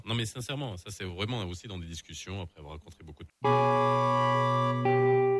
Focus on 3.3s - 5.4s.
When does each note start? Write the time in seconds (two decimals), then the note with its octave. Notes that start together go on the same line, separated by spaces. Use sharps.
3.45 B2 G#4 C#5 B5 D6
4.85 G4